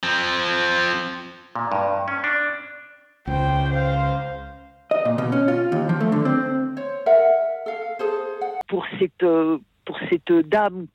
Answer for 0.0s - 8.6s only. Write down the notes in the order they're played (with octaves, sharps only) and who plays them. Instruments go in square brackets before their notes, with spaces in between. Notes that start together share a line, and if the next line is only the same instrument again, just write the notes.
[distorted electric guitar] F3 C4
[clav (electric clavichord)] A#2
G2
C#4
D4
[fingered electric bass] C#2 [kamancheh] C5 G5
[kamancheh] C5 F5
[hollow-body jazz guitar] D#5
A#2
B2
C#4
F4
D#2
F3
A3
D3
C4
[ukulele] C5 C#5
A#4 E5 F#5
A4 F5
G#4 A4 C5
F#5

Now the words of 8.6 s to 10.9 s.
pour cette euh, pour cette dame